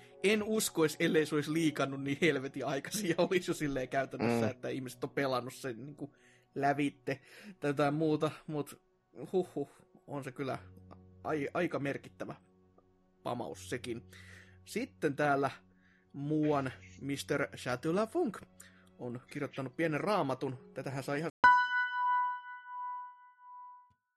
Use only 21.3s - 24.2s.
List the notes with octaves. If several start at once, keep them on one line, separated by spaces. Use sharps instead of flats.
B5 F#6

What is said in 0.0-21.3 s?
en uskoisi, ellei se olisi liikannut niin helvetin aikaisin, ja olisi jo silleen käytännössä, Mm. että ihmiset on pelannut sen niin kuin lävitte tai jotain muuta, mutta huhhuh, on se kyllä ai, aika merkittävä pamaus sekin. Sitten täällä muuan Mr. Chatula Funk on kirjoittanut pienen raamatun. Tätähän saa ihan